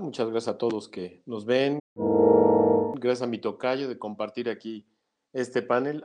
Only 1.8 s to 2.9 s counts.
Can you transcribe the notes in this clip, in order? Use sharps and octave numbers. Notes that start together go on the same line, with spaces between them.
E2 G#2 E3 A#3 A4 A#4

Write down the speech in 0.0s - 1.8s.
Muchas gracias a todos que nos ven.